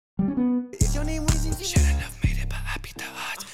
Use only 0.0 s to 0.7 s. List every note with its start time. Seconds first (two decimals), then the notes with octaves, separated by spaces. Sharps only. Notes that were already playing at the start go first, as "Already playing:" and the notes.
0.19 G3
0.28 C#4
0.37 B3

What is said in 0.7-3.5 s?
Is your name Weezy? Shouldn't have made it, but I beat the odds.